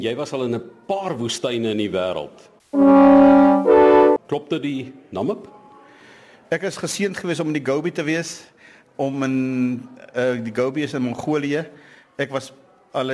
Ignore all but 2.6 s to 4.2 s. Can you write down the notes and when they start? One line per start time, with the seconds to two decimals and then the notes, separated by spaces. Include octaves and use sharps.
2.75 G3 C#4
3.66 D4 F#4 A4 B4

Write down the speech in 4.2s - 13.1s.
Klop dit die Namib? Ek is geseënd geweest om in die Gobi te wees, om in uh, die Gobi is in Mongolië. Ek was al